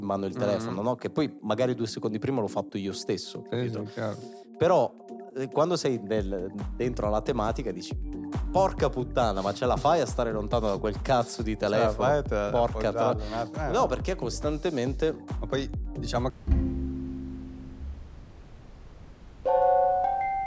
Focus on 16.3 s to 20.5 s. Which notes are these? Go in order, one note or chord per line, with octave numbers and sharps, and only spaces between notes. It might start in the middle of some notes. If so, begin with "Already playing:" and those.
C#2 C4
C5 C#5 F#5 A5
F#5
G5
C7